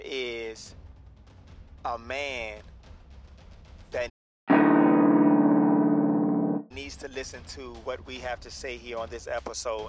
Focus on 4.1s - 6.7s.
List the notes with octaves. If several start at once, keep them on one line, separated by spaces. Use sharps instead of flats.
F#2 D3 E3 A3 D#4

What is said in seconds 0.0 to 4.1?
is a man that